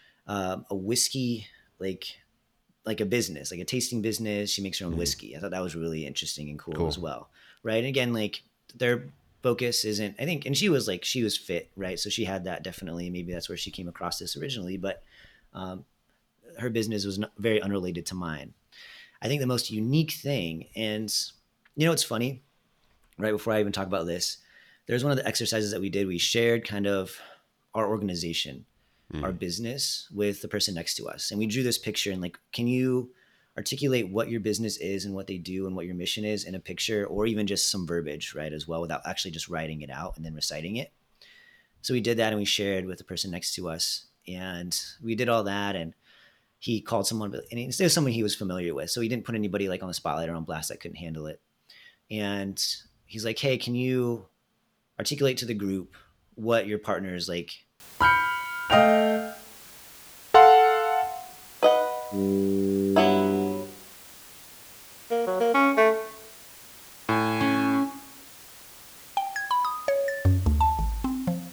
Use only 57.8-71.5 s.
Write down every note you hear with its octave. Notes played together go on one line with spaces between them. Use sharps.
B5 F6 G6 C#7
A3 D#5 F5 G5 F7
A4 F5 F#5 C6
B4 D#5 F#5
G2
F#3 B3 E4
A#3
F#3
A#3
C#4
A3
A2 G#5
C#4
G5
G#6
B5
D#6
C#5
A6
F#2
D2
A5
G#1
C4
F3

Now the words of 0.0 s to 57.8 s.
um, a whiskey like like a business, like a tasting business. She makes her own mm whiskey. I thought that was really interesting and cool, cool, as well, right? And again, like their focus isn't. I think, and she was like she was fit, right? So she had that definitely. Maybe that's where she came across this originally, but um, her business was very unrelated to mine. I think the most unique thing, and you know, it's funny, right before I even talk about this, there's one of the exercises that we did. We shared kind of our organization, mm. our business with the person next to us, and we drew this picture and like, can you articulate what your business is and what they do and what your mission is in a picture or even just some verbiage, right, as well, without actually just writing it out and then reciting it. So we did that and we shared with the person next to us, and we did all that and he called someone, and instead of someone he was familiar with, so he didn't put anybody like on the spotlight or on blast that couldn't handle it. And he's like, "Hey, can you articulate to the group what your partner's like